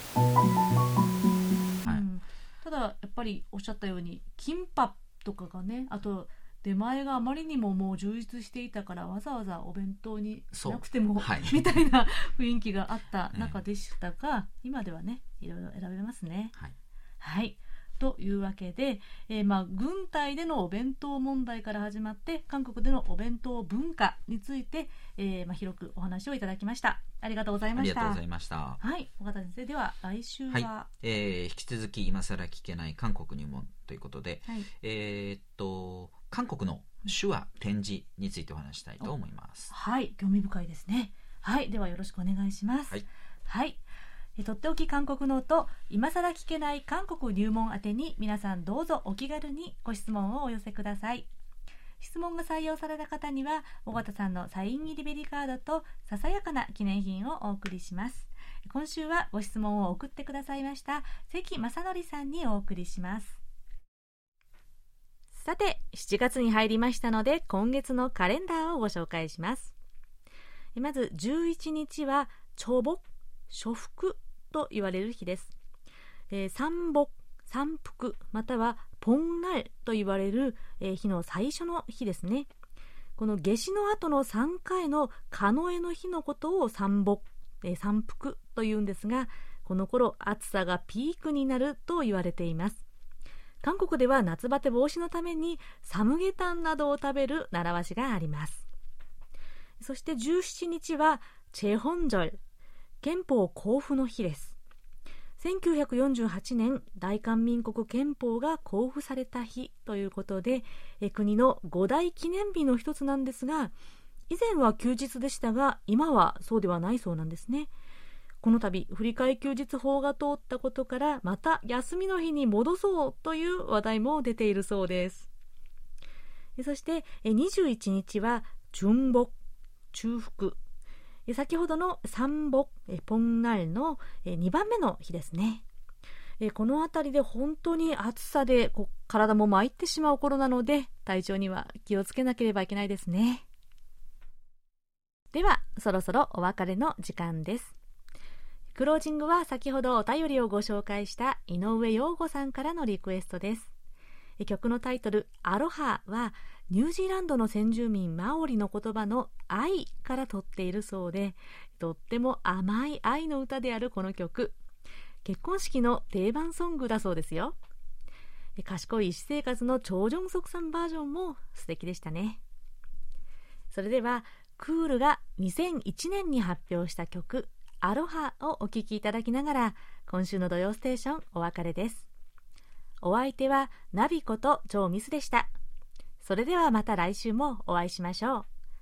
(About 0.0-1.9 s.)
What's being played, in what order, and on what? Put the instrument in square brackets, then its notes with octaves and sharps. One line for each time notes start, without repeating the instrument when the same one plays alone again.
[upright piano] B2 A5
B5
F#3
A5
B2
C#6
F#3 B5
F#3
F#3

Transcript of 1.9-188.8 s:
はい。ただやっぱりおっしゃったようにキンパとかがねあと出前があまりにももう充実していたからわざわざお弁当にしなくても、はい。みたいな雰囲気があった中でしたが、今ではねいろいろ選べますね。はいはい。というわけで、えーまあ、軍隊でのお弁当問題から始まって、韓国でのお弁当文化について、えーまあ、広くお話をいただきました。ありがとうございあました。りがとうございました。はい。岡田先生、では来週は、はい、えー引き続き今更聞けない韓国入門ということで、はいえーっと韓国の手話・点字についてお話したいと思います。はい、興味深いですね。はい、ではよろしくお願いします。はい。はい。とっておき韓国ノート、今更聞けない韓国入門宛てに皆さんどうぞお気軽にご質問をお寄せください。質問が採用された方には、尾形さんのサイン入りベリカードとささやかな記念品をお送りします。今週はご質問を送ってくださいました関正則さんにお送りします。さて、7月に入りましたので、今月のカレンダーをご紹介します。まず11日は、朝木、初福と言われる日です。えー三木、三福、またはポンナルと言われる、えー日の最初の日ですね。この夏至の後の3回のカノエの日のことを三木、えー三福と言うんですが、この頃暑さがピークになると言われています。韓国では夏バテ防止のためにサムゲタンなどを食べる習わしがあります。そして17日は チェホンジョル、憲法公布の日です。1948年大韓民国憲法が公布された日ということで、国の五大記念日の一つなんですが、以前は休日でしたが、今はそうではないそうなんですね。この度、振り替え休日法が通ったことから、また休みの日に戻そうという話題も出ているそうです。そして、21日は、純木、中福。先ほどの三木、えポンナルの2番目の日ですね。この辺りで本当に暑さで体も参ってしまう頃なので、体調には気をつけなければいけないですね。では、そろそろお別れの時間です。クロージングは先ほどお便りをご紹介した井上陽子さんからのリクエストです。曲のタイトル、アロハは、ニュージーランドの先住民マオリの言葉の愛から取っているそうで、とっても甘い愛の歌であるこの曲。結婚式の定番ソングだそうですよ。賢い私生活のチョジョンソクさんバージョンも素敵でしたね。それでは、クールが2001年に発表した曲、アロハをお聴きいただきながら、今週の土曜ステーションお別れです。お相手はナビことチョーミスでした。それではまた来週もお会いしましょう。